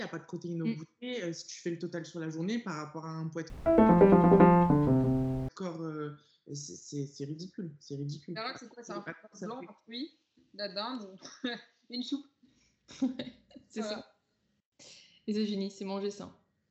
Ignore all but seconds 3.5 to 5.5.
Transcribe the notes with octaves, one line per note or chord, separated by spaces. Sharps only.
E4
A3
F3
G3
F3
F3
G3
F3
D3
C3
C3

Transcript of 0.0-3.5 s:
a pas de protéines au Mm. goûter. Euh, si tu fais le total sur la journée par rapport à un poids de